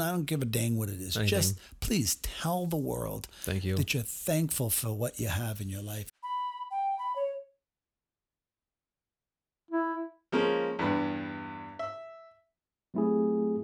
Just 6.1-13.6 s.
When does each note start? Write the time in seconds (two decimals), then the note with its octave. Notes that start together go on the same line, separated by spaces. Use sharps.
6.23 B5
6.71 G5
6.99 B5
7.16 C#5
9.71 E4
10.32 F3 G#3 A#3 C#4
10.79 E2 G2 B4 B5
11.79 E5
12.94 F#3 A3 C4 E4 G4 G#4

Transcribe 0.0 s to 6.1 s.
I don't give a dang what it is. Anything. Just please tell the world Thank you. that you're thankful for what you have in your life.